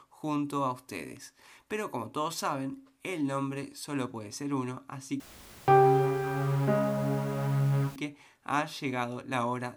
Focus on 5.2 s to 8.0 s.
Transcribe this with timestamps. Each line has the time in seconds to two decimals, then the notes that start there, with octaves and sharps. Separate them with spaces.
5.68 C#3 G4
6.67 G#3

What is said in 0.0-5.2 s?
junto a ustedes. Pero como todos saben, el nombre solo puede ser uno, así